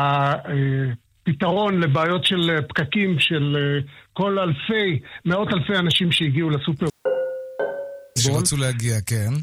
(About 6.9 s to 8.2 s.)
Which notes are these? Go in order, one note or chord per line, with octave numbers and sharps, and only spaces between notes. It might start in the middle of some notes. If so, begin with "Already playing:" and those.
C5
C#5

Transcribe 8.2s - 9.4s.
שרצו להגיע, כן.